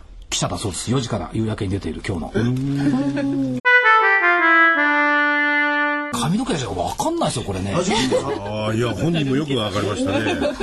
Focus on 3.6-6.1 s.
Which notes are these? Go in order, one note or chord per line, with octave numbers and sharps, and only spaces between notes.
B4
A4
G4
F4
E4
D4